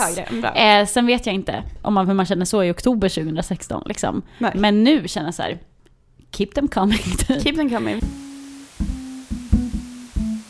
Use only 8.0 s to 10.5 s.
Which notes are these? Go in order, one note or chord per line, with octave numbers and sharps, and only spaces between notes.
C#4
B3
C4
B3
B3
B3
A3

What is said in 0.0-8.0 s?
högre. Bra. Eh, sen vet jag inte om man, hur man känner så i oktober 2016. Liksom. Nej. Men nu känner jag så här. Keep them coming. Keep them coming.